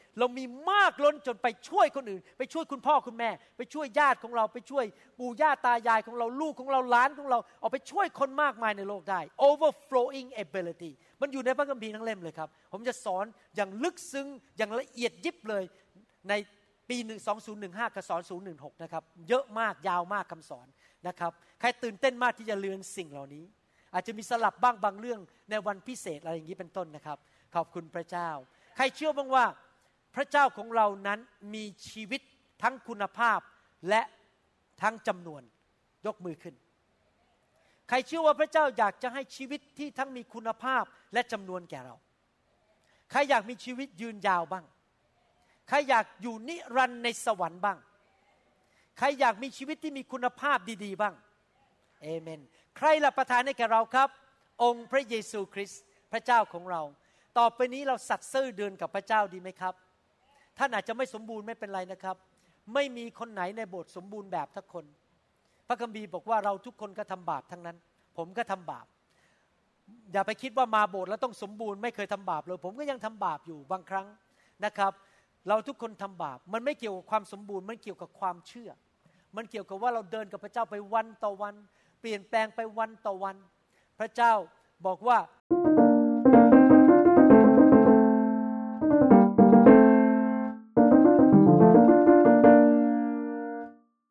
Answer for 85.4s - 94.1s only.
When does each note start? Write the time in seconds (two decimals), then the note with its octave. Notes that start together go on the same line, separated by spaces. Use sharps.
85.51 F4
85.64 D#4
85.77 A#3 D4
86.25 C4
86.33 A#3 D4
86.52 C4 D#4
86.70 C4 D#4
86.88 D4 F4
87.05 F4
87.17 C4 D#4
87.30 A3 C4
87.44 A3 C4
87.57 C4 D#4
87.72 A3 C4
87.85 A3 C4
88.81 D#4
88.90 D4
89.01 C4
89.10 G3 A#3
89.38 G3 A#3
89.52 G3 A#3
89.66 A3 C4
90.77 A#3 D4
90.91 C4 D#4
91.04 D4 F4
91.19 C4 D#4
91.32 D#3 G3
91.46 D3 F3
91.60 F3 A3
91.74 A#3 D4
91.87 D4 F4
92.06 D4 F4
92.25 A#3 D4
92.44 A#3 D4